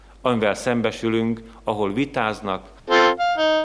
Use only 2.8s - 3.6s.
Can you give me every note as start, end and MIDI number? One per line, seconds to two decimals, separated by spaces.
2.90 3.08 60
2.90 3.08 65
2.90 3.08 69
3.19 3.34 77
3.38 3.61 63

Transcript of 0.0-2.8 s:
amivel szembesülünk, ahol vitáznak